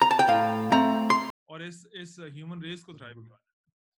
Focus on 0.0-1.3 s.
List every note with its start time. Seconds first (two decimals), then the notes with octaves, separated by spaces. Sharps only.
0.02 A#5
0.11 A5
0.19 G5
0.28 A2 F5
0.72 A3 C4 A#5
1.10 C6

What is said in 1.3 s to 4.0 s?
اور اس اس ہیومن ریس کو تھرائیو کرنا ہے۔